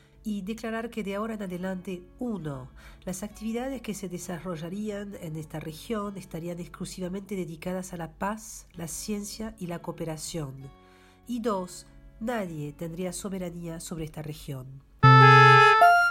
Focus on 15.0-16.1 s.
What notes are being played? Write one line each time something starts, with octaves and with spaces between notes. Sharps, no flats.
C3 A4
G#4
F5 F6